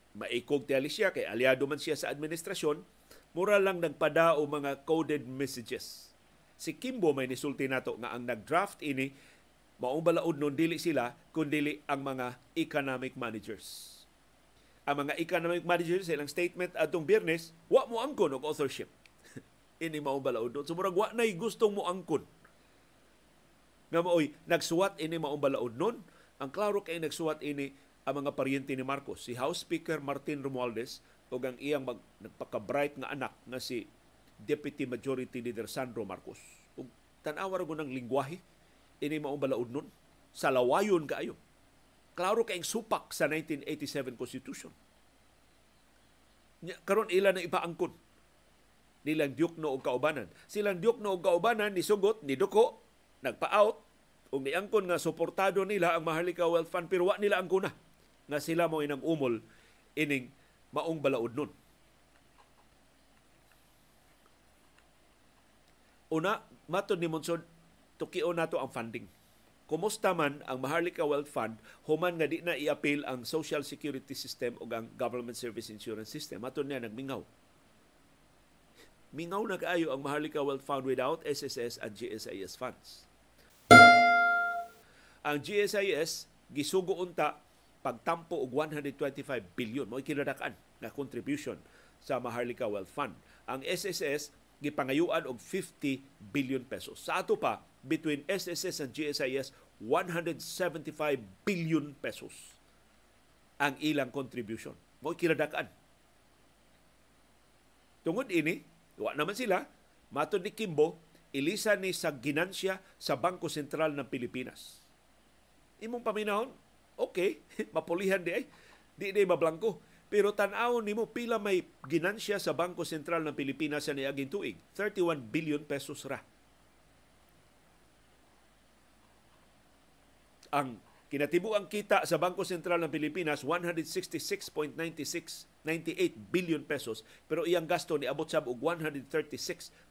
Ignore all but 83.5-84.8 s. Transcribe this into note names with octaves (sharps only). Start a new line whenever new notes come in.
F5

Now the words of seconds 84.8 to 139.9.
Ang GSIS gisugo unta pagtampo og 125 billion mo kinadakan na contribution sa Maharlika Wealth Fund. Ang SSS gipangayuan og 50 billion pesos. Sa ato pa, between SSS and GSIS, 175 billion pesos ang ilang contribution. Mo kinadakan. Tungod ini, wa naman sila, matod ni Kimbo, ilisa ni sa ginansya sa Bangko Sentral ng Pilipinas. Imong paminahon, okay, mapulihan di ay. Di di mablangko. Pero tan-awon nimo pila may ginansya sa Bangko Sentral ng Pilipinas sa niaging tuig. 31 billion pesos ra. Ang kinatibo ang kita sa Bangko Sentral ng Pilipinas 166.96 98 billion pesos pero iyang gasto ni abot sab og 136